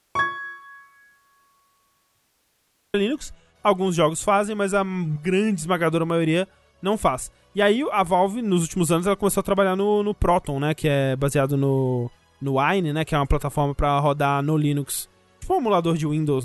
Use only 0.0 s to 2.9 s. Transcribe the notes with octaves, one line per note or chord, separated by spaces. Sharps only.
C#6 G#6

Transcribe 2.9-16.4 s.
Linux. Alguns jogos fazem, mas a grande esmagadora maioria não faz. E aí a Valve, nos últimos anos, ela começou a trabalhar no, no Proton, né, que é baseado no, no Wine, né, que é uma plataforma para rodar no Linux, tipo um emulador de Windows,